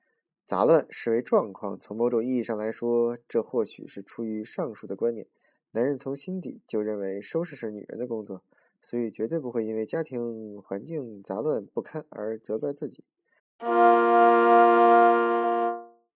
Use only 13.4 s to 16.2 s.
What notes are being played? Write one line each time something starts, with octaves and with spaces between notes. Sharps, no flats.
A#3 F4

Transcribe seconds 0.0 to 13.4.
杂乱视为状况。从某种意义上来说，这或许是出于上述的观念。男人从心底就认为收拾是女人的工作，所以绝对不会因为家庭环境杂乱不堪而责怪自己。